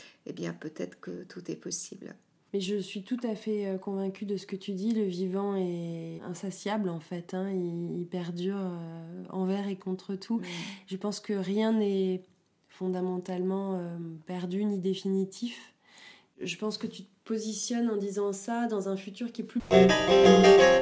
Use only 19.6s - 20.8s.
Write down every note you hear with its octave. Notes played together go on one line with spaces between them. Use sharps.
F#2 C3 F#3
D4 D#4 G#5 A#5 B5
F3 G3 C4
B1 G2 F4 G#4
C#4 D4 G4 D5 D#5 F5
F3 C4 C#5 G#5 A#5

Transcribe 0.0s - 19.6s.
eh bien peut-être que tout est possible. Mais je suis tout à fait euh, convaincue de ce que tu dis. Le vivant est insatiable en fait. hein. Il, il perdure euh, envers et contre tout. Je pense que rien n'est fondamentalement euh, perdu ni définitif. Je pense que tu te positionnes en disant ça dans un futur qui est plus